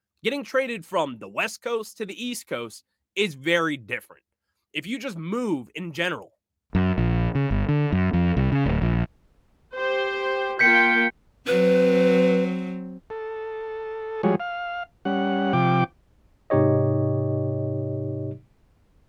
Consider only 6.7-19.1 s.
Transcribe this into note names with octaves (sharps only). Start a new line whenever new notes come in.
F#2
A#1
C#3
G1
D3
F#2
F2
C2
C#3
D1
A#1
G4 C5
A#3 F4 G5 G6 B6 C#7
F#3 C4 B4
A4
F3 G3 G#3 F#4 G#4 C#5
F5
G3 C#4 F#5
C3 F3 G5 D6
G#2 C3 D#4 G4 C#5 D#5